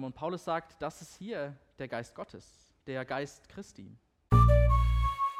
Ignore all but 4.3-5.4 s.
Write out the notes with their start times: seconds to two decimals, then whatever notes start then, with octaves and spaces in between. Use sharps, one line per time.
4.32 A#1 D6
4.49 D5
4.69 C#6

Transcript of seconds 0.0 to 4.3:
Und Paulus sagt, das ist hier der Geist Gottes, der Geist Christi.